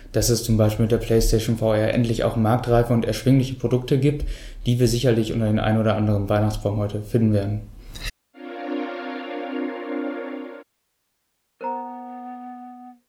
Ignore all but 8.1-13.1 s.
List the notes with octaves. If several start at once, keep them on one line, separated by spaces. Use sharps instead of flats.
C4 D4 F4 A#4 C#5 F5
B3 A#4 C5 A#5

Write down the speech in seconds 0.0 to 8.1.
dass es zum Beispiel mit der PlayStation VR endlich auch marktreife und erschwingliche Produkte gibt, die wir sicherlich unter den ein oder anderen Weihnachtsbaum heute finden werden.